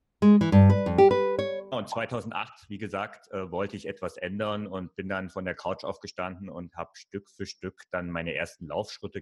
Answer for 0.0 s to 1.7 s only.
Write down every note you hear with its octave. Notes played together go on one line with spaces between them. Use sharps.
G#3
E3
G2
B4
F2
G4
B4
C#5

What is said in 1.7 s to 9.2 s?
und 2008, wie gesagt, äh, wollte ich etwas ändern und bin dann von der Couch aufgestanden und habe Stück für Stück dann meine ersten Laufschritte